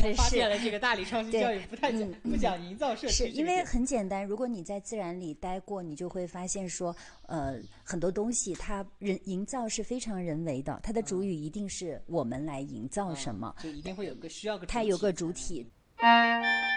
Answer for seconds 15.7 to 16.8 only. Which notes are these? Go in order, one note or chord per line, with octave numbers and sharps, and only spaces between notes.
A#3 A#4
G5 A6